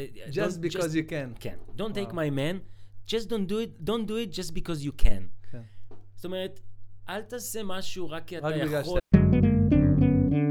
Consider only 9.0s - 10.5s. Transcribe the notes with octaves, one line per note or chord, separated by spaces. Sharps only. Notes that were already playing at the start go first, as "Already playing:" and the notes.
G1 F#2 D3 F#3 G#3
B3
G#3 A#3
G1 F#2 D3 C4 D4
C4
B3 C#4
D3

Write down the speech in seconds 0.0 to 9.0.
אה, Just don't- because you can. כן, don't take my man, just don't do it, don't do it just because you can. כן. זאת אומרת, אל תעשה משהו רק כי אתה רק שאתה יכול יכול